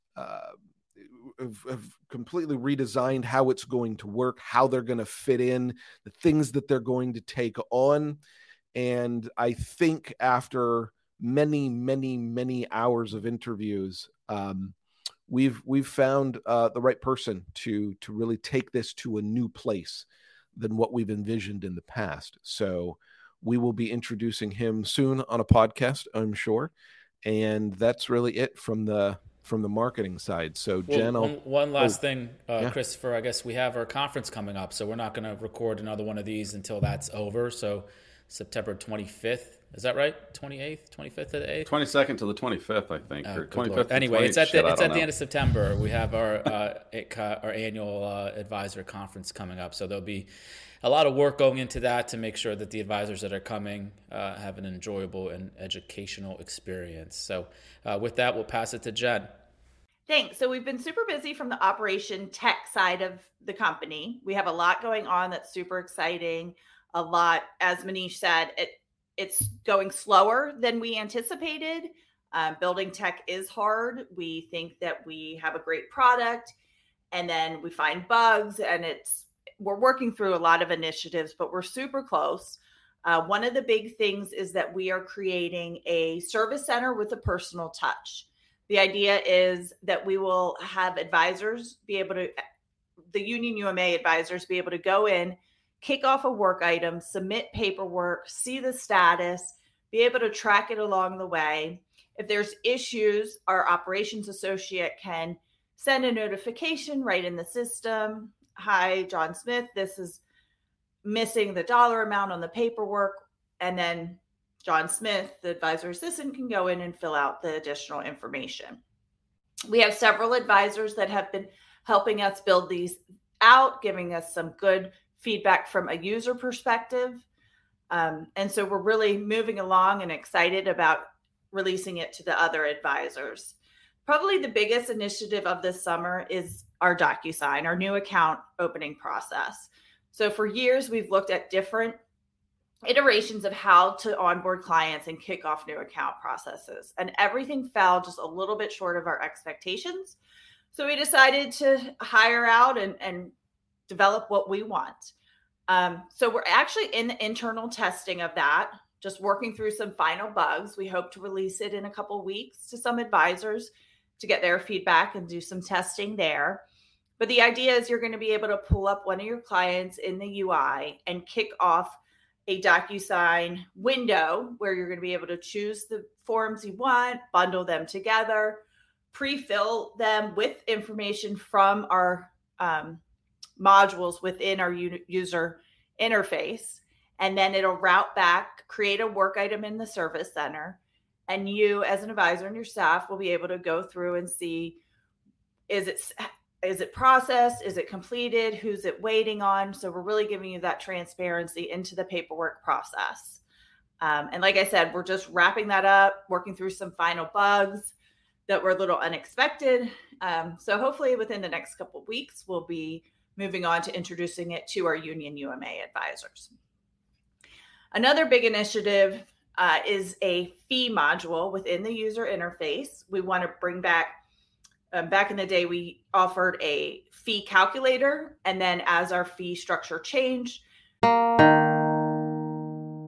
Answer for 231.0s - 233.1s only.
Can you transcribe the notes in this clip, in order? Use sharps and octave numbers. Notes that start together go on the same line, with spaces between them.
A#3
D#3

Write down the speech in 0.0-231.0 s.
uh, have, have, completely redesigned how it's going to work, how they're going to fit in, the things that they're going to take on. And I think after many, many, many hours of interviews, um, we've we've found uh, the right person to to really take this to a new place than what we've envisioned in the past. So we will be introducing him soon on a podcast, I'm sure. And that's really it from the from the marketing side. So well, Jen, one, one, last oh, thing, uh, yeah. Christopher. I guess we have our conference coming up, so we're not going to record another one of these until that's over. So September 25th is that right? 28th, 25th of the 8th? 22nd to the 25th, I think. Oh, or 25th anyway, it's at the, it's at the end of September. We have our uh, our annual uh, advisor conference coming up. So there'll be a lot of work going into that to make sure that the advisors that are coming uh, have an enjoyable and educational experience. So uh, with that, we'll pass it to Jen. Thanks. So we've been super busy from the operation tech side of the company. We have a lot going on that's super exciting. A lot, as Manish said, it it's going slower than we anticipated. Um, building tech is hard. We think that we have a great product, and then we find bugs, and it's we're working through a lot of initiatives, but we're super close. Uh, one of the big things is that we are creating a service center with a personal touch. The idea is that we will have advisors be able to, the Union UMA advisors be able to go in kick off a work item, submit paperwork, see the status, be able to track it along the way. If there's issues, our operations associate can send a notification right in the system. Hi, John Smith, this is missing the dollar amount on the paperwork. And then John Smith, the advisor assistant, can go in and fill out the additional information. We have several advisors that have been helping us build these out, giving us some good feedback from a user perspective. Um, and so we're really moving along and excited about releasing it to the other advisors. Probably the biggest initiative of this summer is our DocuSign, our new account opening process. So for years, we've looked at different iterations of how to onboard clients and kick off new account processes. And everything fell just a little bit short of our expectations. So we decided to hire out and, and develop what we want. Um, so we're actually in the internal testing of that, just working through some final bugs. We hope to release it in a couple weeks to some advisors to get their feedback and do some testing there. But the idea is you're going to be able to pull up one of your clients in the UI and kick off a DocuSign window where you're going to be able to choose the forms you want, bundle them together, pre-fill them with information from our um, modules within our user interface and then it'll route back create a work item in the service center and you as an advisor and your staff will be able to go through and see is it is it processed? Is it completed? Who's it waiting on? So we're really giving you that transparency into the paperwork process. Um, and like i said we're just wrapping that up working through some final bugs that were a little unexpected. Um, so hopefully within the next couple weeks we'll be moving on to introducing it to our union uma advisors another big initiative uh, is a fee module within the user interface we want to bring back um, back in the day, we offered a fee calculator. And then as our fee structure changed,